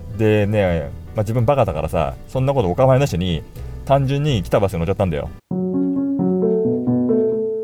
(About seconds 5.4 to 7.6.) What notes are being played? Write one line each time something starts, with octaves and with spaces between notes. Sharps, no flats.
F#3
C#4
C#4
F#3
A3
B2
B2
A3
A3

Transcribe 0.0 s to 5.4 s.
でね、まあ、自分バカだからさそんなことお構いなしに単純に来たバスに乗っちゃったんだよ。